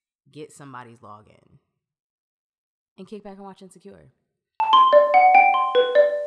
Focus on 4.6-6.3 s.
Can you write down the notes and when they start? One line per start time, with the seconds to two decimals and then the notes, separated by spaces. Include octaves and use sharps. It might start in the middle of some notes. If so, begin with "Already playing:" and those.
Already playing: A5
4.73 C6
4.93 D5
5.14 F#5
5.35 G5
5.54 C6
5.75 B4
5.95 D5